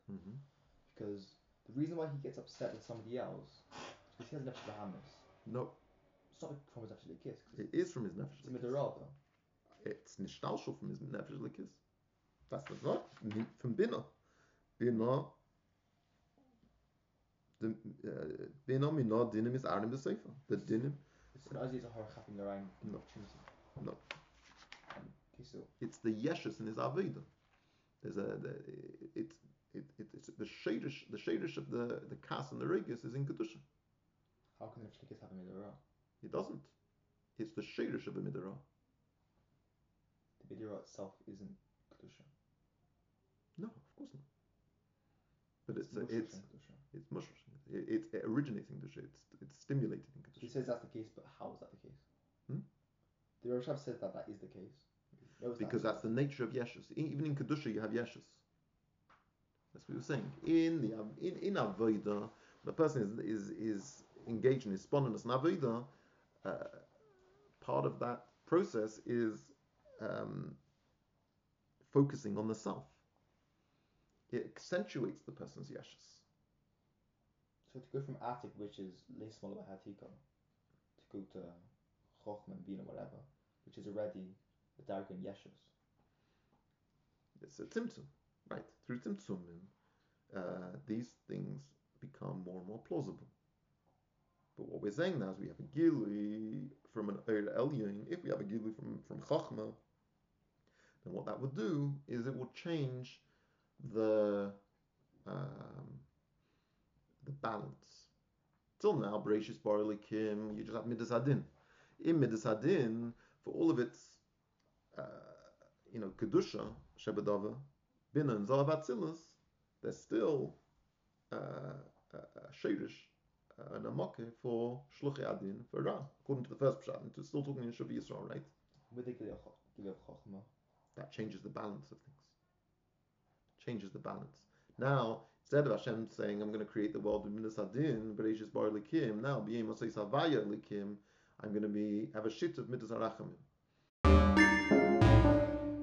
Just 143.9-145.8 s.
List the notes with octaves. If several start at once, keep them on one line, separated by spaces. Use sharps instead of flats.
D#2 G3 D4 D6
D#4 A6 C7
G#3 C#4 F4
B1 A2 D#4
D4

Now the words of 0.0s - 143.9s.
hmm Because the reason why he gets upset with somebody else is because he has nefesh Bahamas. No, It's not from his actually kiss. it is from his nefesh. It's a Likis. midrada. It's nishtalshul from his nefesh likis. That's the not from bina. Bina. The uh, bina mina dinim is arim b'sefer. The dinim. As easy as a chapping around No. opportunity. No. Um, so It's the yeshus in his aveda. There's a the, it, it, it it's the shadish the shadish of the the kas and the regis is in kedusha. how can the kiss have a midrada? It doesn't. It's the shadish of the midrash. The midrada itself isn't kedusha. No, of course not. But it's it's it's mushrosh. It, originates originating kedusha. It's it's stimulated in So he kedusha. says that's the case, but how is that the case? Hmm? The Rosh says that that is the case. Was that? Because that's the nature of yeshus. Even in kedusha, you have yeshus. That's what we were saying. In the in in avoda, the person is is is engaged in his spontaneous and avoda, uh, part of that process is um, focusing on the self. It accentuates the person's yeshus. So to go from Atik, which is about Hatika, to go to Chochma and Bina, whatever, which is already the Dargan Yeshus. It's a timtum, right? Through timtumim, uh, these things become more and more plausible. But what we're saying now is we have a gilui from an Eir Elyon. If we have a gilui from from Chachma, then what that would do is it will change the um, the balance. Till now, Bereshis Bar Kim, you just have Midas Hadin. In Midas Hadin, for all of its uh, you know, Kedusha, Shebedava, Bina, and Zalav Atzilus, there's still uh, a, Shirish, uh, an Amake for Shluchi Adin, for Ra, according to the first Pshat. And it's still talking in Shavi Yisrael, right? With the Gilei of Gilei of Chochma, That changes the balance of things. Changes the balance. Now, instead of Hashem saying, I'm going to create the world with Minas Adin, Bereshis Bar Likim, now, B'yem Osei Savaya Likim, I'm going to be have a shit of Midas Arachamim.